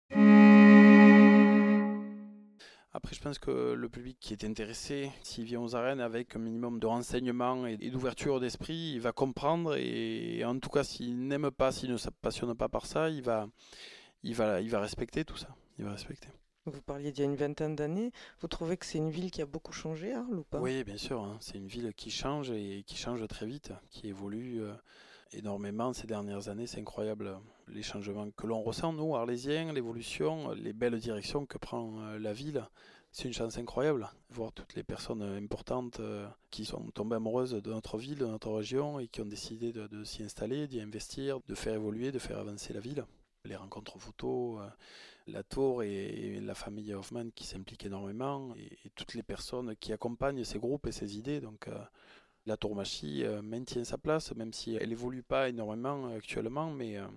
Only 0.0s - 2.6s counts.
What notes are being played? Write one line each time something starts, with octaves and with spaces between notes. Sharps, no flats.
G#3 C#4